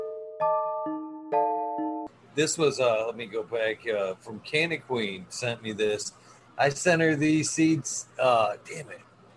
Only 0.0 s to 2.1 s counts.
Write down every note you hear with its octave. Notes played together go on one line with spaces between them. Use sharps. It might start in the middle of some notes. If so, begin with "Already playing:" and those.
Already playing: A4 D#5
D#5 A5 D6
D#4
A4 D5 F5 A5
D#4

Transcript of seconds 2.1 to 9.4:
This was, uh, let me go back uh, from Candy Queen sent me this. I sent her these seeds. Uh, damn it.